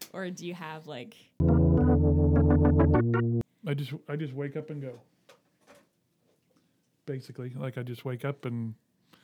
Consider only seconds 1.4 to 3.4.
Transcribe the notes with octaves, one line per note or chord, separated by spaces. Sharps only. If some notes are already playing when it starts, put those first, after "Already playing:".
Already playing: E2 C#3 E3
A#3
E2 D3 B3
A#3 C#4
B3 D4
B3 D4
C#4 E4
A#2 D4 F#4
F#4 A#4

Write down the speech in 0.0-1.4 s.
Or do you have like